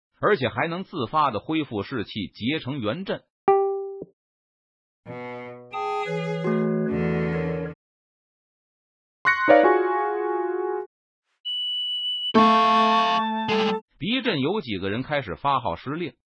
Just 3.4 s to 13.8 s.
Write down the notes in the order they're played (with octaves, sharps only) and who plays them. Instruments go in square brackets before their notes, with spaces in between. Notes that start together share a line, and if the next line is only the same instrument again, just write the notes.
[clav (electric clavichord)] G4
[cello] B2
[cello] G#4 [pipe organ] G5 A5 D#6
[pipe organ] E3 B4 C#5
[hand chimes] A3 F#4
[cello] E2 D3
[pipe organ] A#4 C#5
[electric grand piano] C6 C#6 F#6 A#6 C#7
D#4 B4 C#5 D5 F5
F4 F#4 G#4 G#5 C#6
[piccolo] F#7
[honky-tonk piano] A3 [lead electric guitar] A4 F5 [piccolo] A5 [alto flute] C#6
[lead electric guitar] G3 G#3 [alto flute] A4